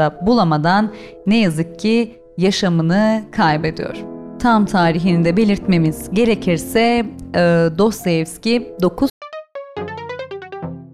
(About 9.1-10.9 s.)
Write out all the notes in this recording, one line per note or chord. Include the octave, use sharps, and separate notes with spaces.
D5
D#5
C#5
F#2 D3 F3 G#4
A4
A#4
B4
C5
G4
F#4
G4
F2 C3 E3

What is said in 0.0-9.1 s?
da bulamadan ne yazık ki yaşamını kaybediyor. Tam tarihini de belirtmemiz gerekirse e, Dostoyevski 9